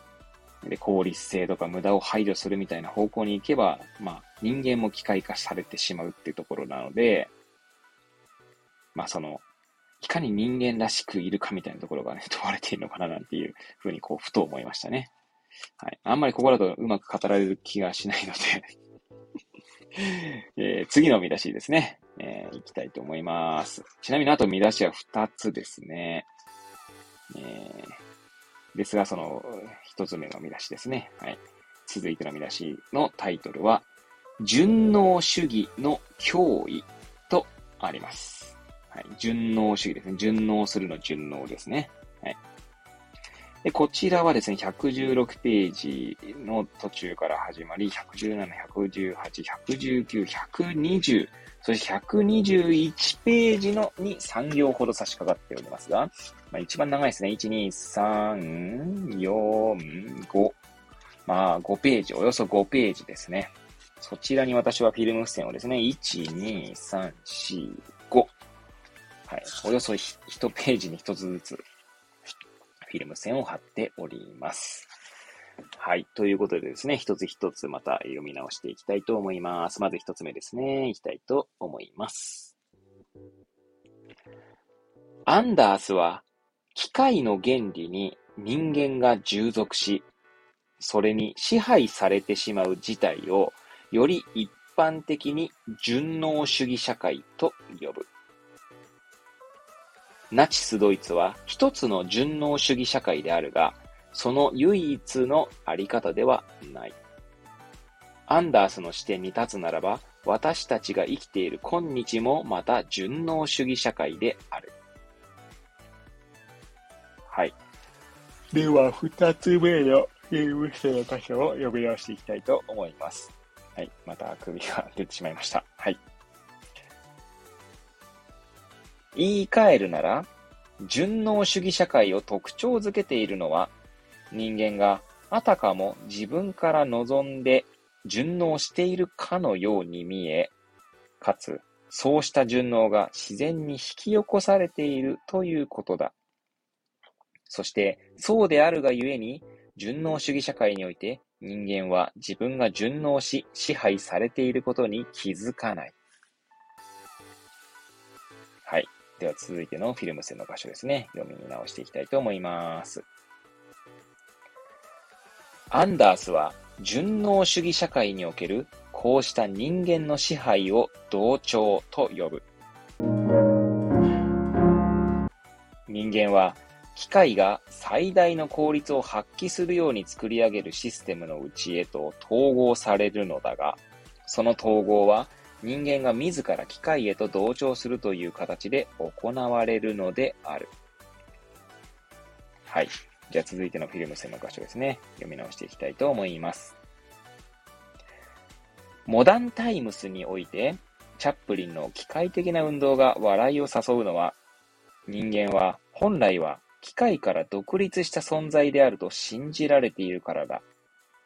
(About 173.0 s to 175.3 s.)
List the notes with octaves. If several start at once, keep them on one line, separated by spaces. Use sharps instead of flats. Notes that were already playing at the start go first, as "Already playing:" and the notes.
Already playing: A#2 G#3 D#4 A#4
A#2 G#3 D#4 A#4 C#5
C#2 C#3 F3
C#2 C#3 F3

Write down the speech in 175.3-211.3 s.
人間は機械が最大の効率を発揮するように作り上げるシステムのうちへと統合されるのだが、その統合は人間が自ら機械へと同調するという形で行われるのである。はい。じゃあ続いてのフィルム線の箇所ですね。読み直していきたいと思います。モダンタイムスにおいて、チャップリンの機械的な運動が笑いを誘うのは、人間は本来は機械から独立した存在であると信じられているからだ。